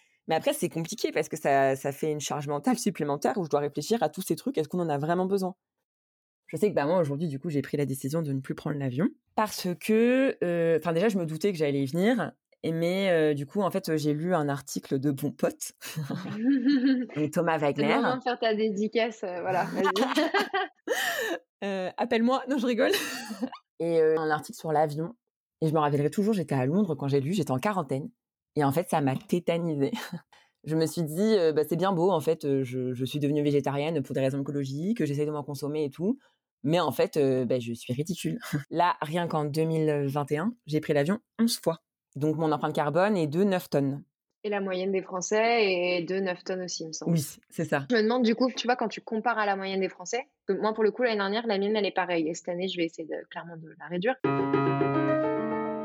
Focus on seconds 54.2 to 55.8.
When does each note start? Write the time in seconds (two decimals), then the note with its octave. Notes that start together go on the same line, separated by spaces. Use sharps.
54.24 C#3
54.39 C#3
54.53 C#3
54.66 C#3
54.81 C#3
54.94 D#4
55.08 D#5
55.23 A4
55.37 A3
55.51 A4
55.65 D#5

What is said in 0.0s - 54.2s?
Mais après, c'est compliqué parce que ça, ça fait une charge mentale supplémentaire où je dois réfléchir à tous ces trucs. Est-ce qu'on en a vraiment besoin? Je sais que bah moi aujourd'hui du coup j'ai pris la décision de ne plus prendre l'avion parce que euh, enfin déjà je me doutais que j'allais y venir mais euh, du coup en fait j'ai lu un article de bon pote Thomas Wagner. de faire ta dédicace euh, voilà. Euh, appelle-moi. Non, je rigole. et euh, un article sur l'avion. Et je me rappellerai toujours, j'étais à Londres quand j'ai lu, j'étais en quarantaine. Et en fait, ça m'a tétanisé. je me suis dit, euh, bah, c'est bien beau, en fait, je, je, suis devenue végétarienne pour des raisons écologiques, j'essaie de m'en consommer et tout. Mais en fait, bah, je suis ridicule. Là, rien qu'en 2021, j'ai pris l'avion 11 fois. Donc mon empreinte carbone est de 9 tonnes. Et la moyenne des Français est de 9 tonnes aussi, il me semble. Oui, c'est ça. Je me demande du coup, tu vois, quand tu compares à la moyenne des Français, que moi pour le coup l'année dernière, la mienne elle est pareille. Et cette année, je vais essayer de, clairement de la réduire.